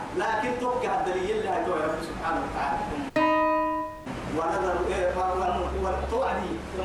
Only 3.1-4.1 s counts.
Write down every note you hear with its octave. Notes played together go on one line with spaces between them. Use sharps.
D#4 B5 A#6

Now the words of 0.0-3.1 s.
لكن توقع الدليل اللي هيتوى رب سبحانه وتعالى.